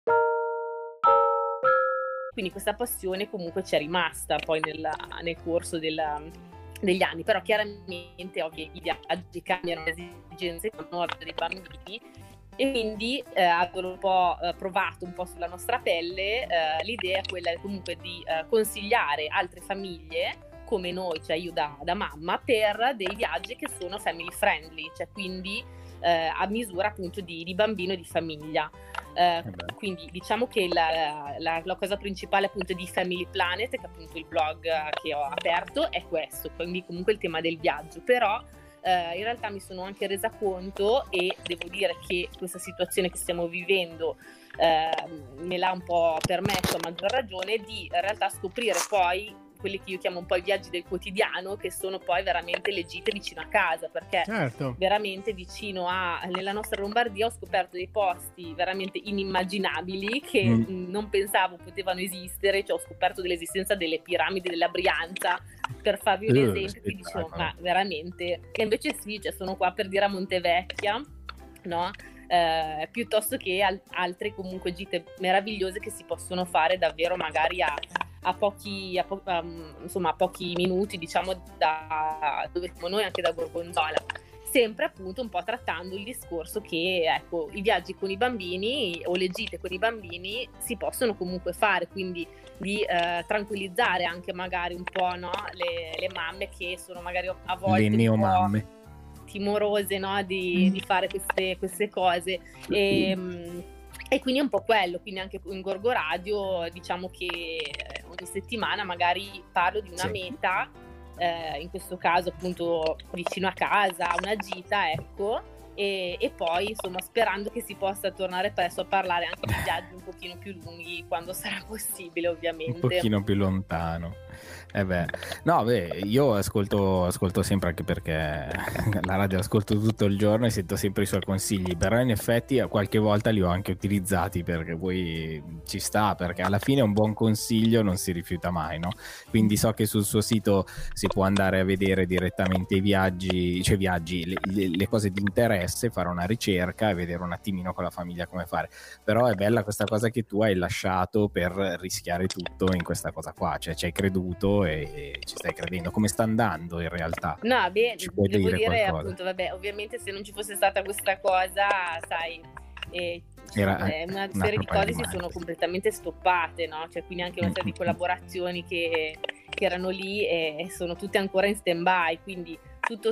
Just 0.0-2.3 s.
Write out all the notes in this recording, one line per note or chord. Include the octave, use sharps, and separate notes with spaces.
A#4 D#5 A#5 F6
A#4 C#5 G#5 A#5 E6
C5 E6 F6 G#6